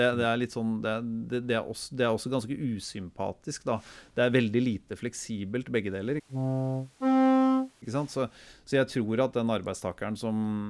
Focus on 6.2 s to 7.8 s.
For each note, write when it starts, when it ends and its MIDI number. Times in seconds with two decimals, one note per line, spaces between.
6.31 6.79 48
7.02 7.59 60